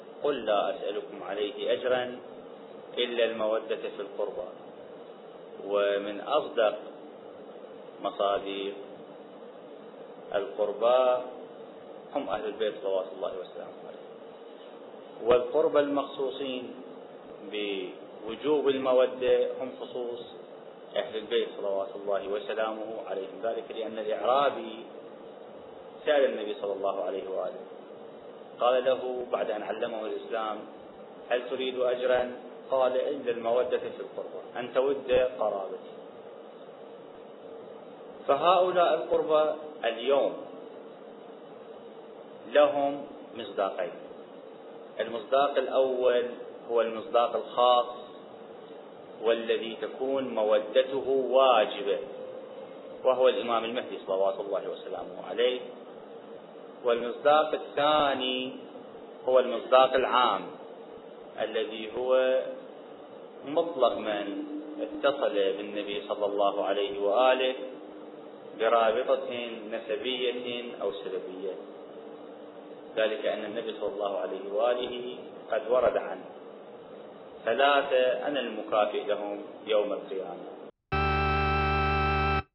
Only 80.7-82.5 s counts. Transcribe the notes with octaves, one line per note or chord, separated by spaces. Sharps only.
D2 G4 E6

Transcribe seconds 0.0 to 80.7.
قل لا أسألكم عليه أجرا إلا المودة في القربى. ومن أصدق مصادر القربى هم أهل البيت صلوات الله وسلامه عليه. والقربى المخصوصين بوجوب المودة هم خصوص أهل البيت صلوات الله وسلامه عليهم. ذلك لأن الإعرابي سأل النبي صلى الله عليه وآله قال له بعد أن علمه الإسلام هل تريد أجرا؟ قال إلا المودة في القربى أن تود قرابتي. فهؤلاء القربى اليوم لهم مصداقين. المصداق الأول هو المصداق الخاص والذي تكون مودته واجبة وهو الإمام المهدي صلوات الله وسلامه عليه. والمصداق الثاني هو المصداق العام الذي هو مطلق من اتصل بالنبي صلى الله عليه وآله برابطة نسبية أو سلبية. ذلك أن النبي صلى الله عليه وآله قد ورد عنه ثلاثة أنا المكافئ لهم يوم القيامة.